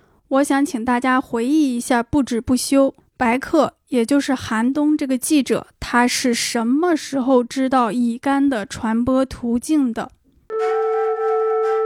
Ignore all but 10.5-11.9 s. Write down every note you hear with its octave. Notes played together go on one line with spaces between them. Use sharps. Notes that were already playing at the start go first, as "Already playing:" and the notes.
Already playing: A4
F#5
G5
F#5
G5
F#5
A4 G5
F#5
G5
F#5
G5